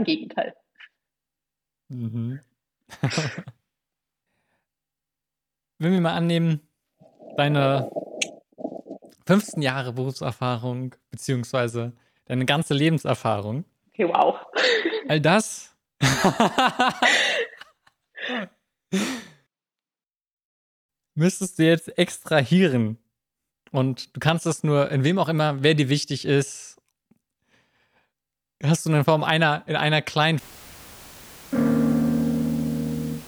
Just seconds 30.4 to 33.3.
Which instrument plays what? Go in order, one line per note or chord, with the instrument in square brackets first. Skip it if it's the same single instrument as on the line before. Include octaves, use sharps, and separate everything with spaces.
[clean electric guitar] D#2 A#3 C4 C#4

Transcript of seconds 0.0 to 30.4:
Gegenteil. Mhm. Wenn wir mal annehmen, deine 15 Jahre Berufserfahrung, beziehungsweise deine ganze Lebenserfahrung. Okay, wow. All das. müsstest du jetzt extrahieren. Und du kannst es nur, in wem auch immer, wer dir wichtig ist, hast du in Form einer, in einer kleinen